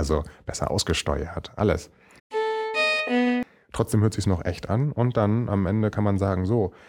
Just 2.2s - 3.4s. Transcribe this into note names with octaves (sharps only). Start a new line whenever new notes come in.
A4
D#5
B3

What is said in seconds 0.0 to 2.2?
Also besser ausgesteuert, alles.